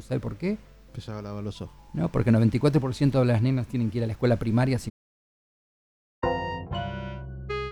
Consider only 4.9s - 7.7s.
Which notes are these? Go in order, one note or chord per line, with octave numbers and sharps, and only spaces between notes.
G1 F2 E3 C4 F4 B4 A#5
G1 C2 F#3 G3 F4 F#6
G#4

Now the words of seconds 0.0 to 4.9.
¿Sabe por qué? Empezaba a lavar los ojos. No, porque el 94% de las nenas tienen que ir a la escuela primaria si